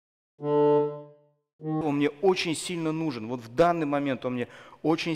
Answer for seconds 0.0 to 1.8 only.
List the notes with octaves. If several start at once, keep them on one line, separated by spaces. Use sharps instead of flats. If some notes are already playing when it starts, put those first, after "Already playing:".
D3
D#3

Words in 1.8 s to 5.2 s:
он мне очень сильно нужен, вот в данный момент он мне очень